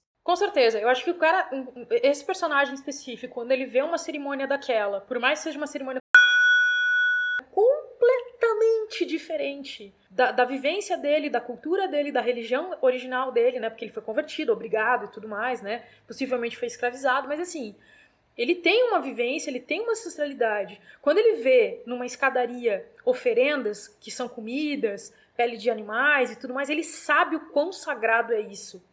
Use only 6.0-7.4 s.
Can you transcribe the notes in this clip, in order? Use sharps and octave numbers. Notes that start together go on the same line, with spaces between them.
F#6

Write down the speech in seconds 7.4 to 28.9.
completamente diferente da, da vivência dele, da cultura dele, da religião original dele, né? Porque ele foi convertido, obrigado e tudo mais, né? Possivelmente foi escravizado, mas assim, ele tem uma vivência, ele tem uma ancestralidade. Quando ele vê numa escadaria oferendas, que são comidas, pele de animais e tudo mais, ele sabe o quão sagrado é isso.